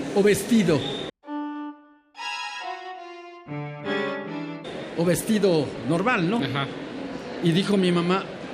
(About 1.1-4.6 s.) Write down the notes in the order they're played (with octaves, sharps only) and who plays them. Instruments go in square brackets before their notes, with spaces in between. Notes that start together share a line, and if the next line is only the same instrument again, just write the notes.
[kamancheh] D4
[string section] G#5 A#5 B5 E6 F6 G#6
F4 F#4
F4
D3
D3 G3 G#3 C#4 D4 A6
E3 D4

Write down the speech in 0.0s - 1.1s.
o vestido?